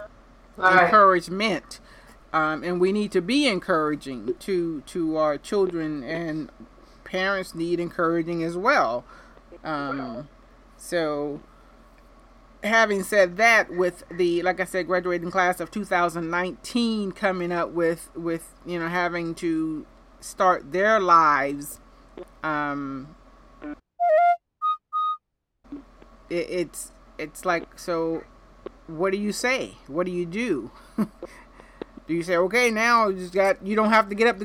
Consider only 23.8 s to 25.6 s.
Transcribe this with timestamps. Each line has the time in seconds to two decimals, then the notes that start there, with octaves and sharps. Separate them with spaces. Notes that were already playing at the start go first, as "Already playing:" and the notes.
24.00 F5
24.09 D#5
24.18 F5
24.62 D#6
24.93 D#6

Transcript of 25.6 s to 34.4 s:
it, it's it's like so what do you say? What do you do do you say okay now you just got you don't have to get up to